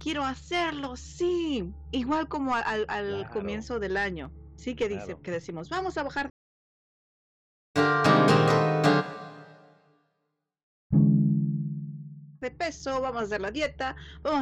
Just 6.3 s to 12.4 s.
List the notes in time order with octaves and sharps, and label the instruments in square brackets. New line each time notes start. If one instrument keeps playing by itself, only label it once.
[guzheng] D3 F4 G4 A#4
C3 D#3 G3 G#3 A#3 D#4
A#2 D#3 A#3 C4 D#4 F#4
A4 B4 D#5
D3 F#3 F4 G4 G#4
[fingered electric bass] D3 E3 G#3 C#4